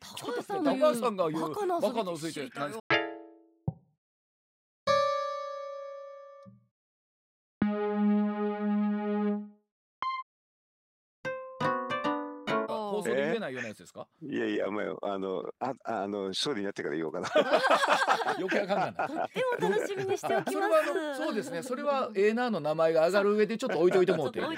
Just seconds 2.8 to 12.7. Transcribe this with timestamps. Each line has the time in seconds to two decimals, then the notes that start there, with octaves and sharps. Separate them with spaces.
2.90 E4 G#4 A4 D5 D#5 F5
4.87 C#5 D5
7.62 G#3
10.02 C6
11.25 C5
11.60 B3 C4 F#4
11.90 C5 D5
12.04 B3 D4 A#5
12.47 A3 C#4 E4 F4 A#4 F#5